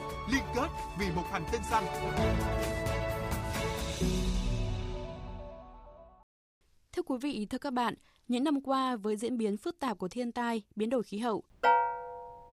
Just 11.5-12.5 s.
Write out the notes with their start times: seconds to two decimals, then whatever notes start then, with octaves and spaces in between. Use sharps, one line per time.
11.63 B4 C#5 F5 G#5 A#5